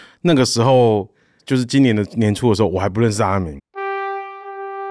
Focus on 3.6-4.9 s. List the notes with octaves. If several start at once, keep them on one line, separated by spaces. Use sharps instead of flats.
G4
G4